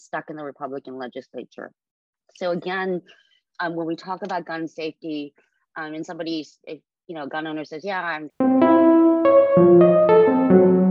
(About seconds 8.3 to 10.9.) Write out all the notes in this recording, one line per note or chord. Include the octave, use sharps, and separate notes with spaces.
C4
E4
C#5
F3
D#5
A4
C4
F#3